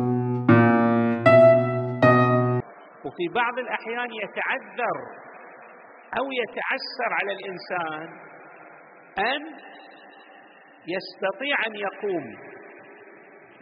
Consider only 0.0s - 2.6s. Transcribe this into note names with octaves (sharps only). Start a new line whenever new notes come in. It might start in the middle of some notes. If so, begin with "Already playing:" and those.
Already playing: B2
A#2
B2 E5
B2 D#5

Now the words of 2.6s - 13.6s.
وفي بعض الأحيان يتعذر أو يتعسر على الإنسان أن يستطيع أن يقوم